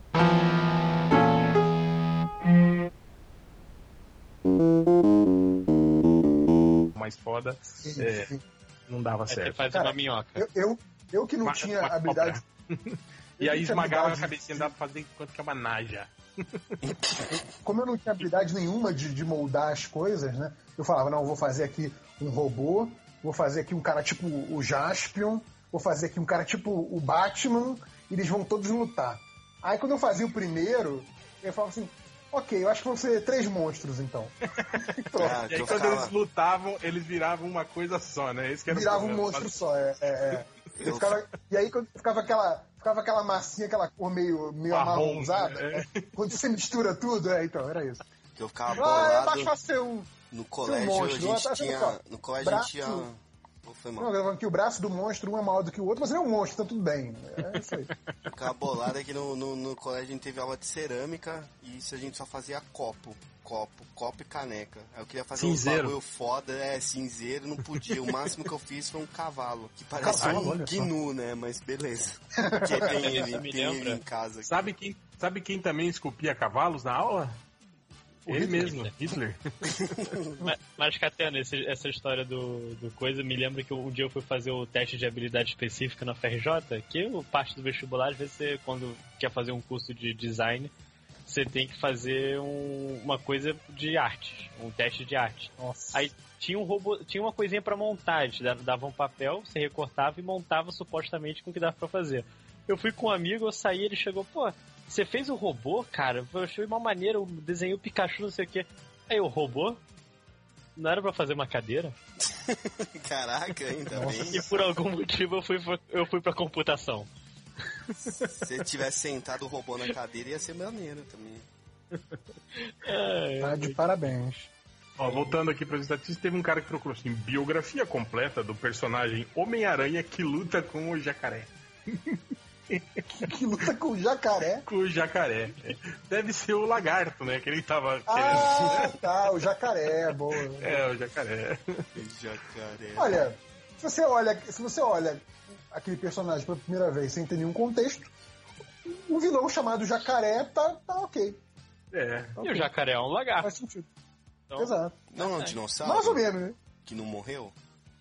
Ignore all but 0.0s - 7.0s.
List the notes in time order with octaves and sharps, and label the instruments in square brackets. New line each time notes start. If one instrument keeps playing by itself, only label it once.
[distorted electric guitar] E2 C#5 [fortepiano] E3 F3
[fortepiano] A#2 C#4 A4
G#4
[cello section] F3
[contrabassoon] F#2
E3
F3
G#2
F#2
D#2
E2
D2
E2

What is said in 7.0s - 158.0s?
mais foda, é, não dava você certo. faz Cara, uma minhoca. Eu, eu, eu que não Uma- tinha uma habilidade. E aí esmagava a cabecinha, dava pra fazer quanto que é uma naja. Como eu não tinha habilidade nenhuma de, de moldar as coisas, né? Eu falava, não, eu vou fazer aqui um robô, vou fazer aqui um cara tipo o Jaspion, vou fazer aqui um cara tipo o Batman, e eles vão todos lutar. Aí quando eu fazia o primeiro, eu falava assim, ok, eu acho que vão ser três monstros então. Ah, E aí quando eles lutavam, eles viravam uma coisa só, né? Esse que era o Virava um monstro só, é. é, é. Eu ficava- e aí quando ficava aquela, ficava aquela massinha, aquela cor meio, meio amarronzada. né? né? Quando você mistura tudo, é, então, era isso. Que eu ficava Ah, é mais bolado. fácil ser um. No colégio monstro. a Ah, gente tinha. No colégio a gente tinha. Foi Não, mal. gravando que o braço do monstro um é maior do que o outro, mas ele é um monstro, tá tudo bem. É isso aí. Bolado é que no, no, no colégio a gente teve aula de cerâmica e isso a gente só fazia copo. Copo, copo e caneca. Aí eu queria fazer Cinzeiro. um bagulho foda, é, cinzeiro, não podia. O máximo que eu fiz foi um cavalo. Que parece Cavalo, um gnu, né? Mas beleza. Porque tem ele, tem ele em casa. aqui. Sabe quem, sabe quem também esculpia cavalos na aula? Ele Hitler. mesmo, Hitler. Mas, mas Catena, esse- essa história do, do coisa me lembra que um dia eu fui fazer o teste de habilidade específica na FRJ, que o parte do vestibular, às vezes você, quando quer fazer um curso de design, você tem que fazer um- uma coisa de arte, um teste de arte. Nossa. Aí tinha um robô, tinha uma coisinha pra montar, eles da- davam um papel, você recortava e montava supostamente com o que dava pra fazer. Eu fui com um amigo, eu saí, ele chegou, pô, você fez o robô, cara? Eu achei uma maneira, eu desenhei o Pikachu, não sei o quê. Aí o robô? Não era pra fazer uma cadeira? Caraca, ainda bem. E por algum motivo eu fui, pra- eu fui pra computação. Se você tivesse sentado o robô na cadeira, ia ser maneiro também. É, Tá de parabéns. Ó, voltando aqui para as estatísticas, teve um cara que procurou assim, biografia completa do personagem Homem-Aranha que luta com o jacaré. que, que luta com o jacaré. Com o jacaré. Deve ser o lagarto, né? Que ele tava querendo. Ah, tá, o jacaré, boa. É, o jacaré. Jacaré. Olha, se você olha, se você olha aquele personagem pela primeira vez sem ter nenhum contexto, um vilão chamado jacaré tá, tá ok. É. E o jacaré é um lagarto. Faz sentido. Então, Exato. Não é um dinossauro? Mais ou menos, né? Que não morreu?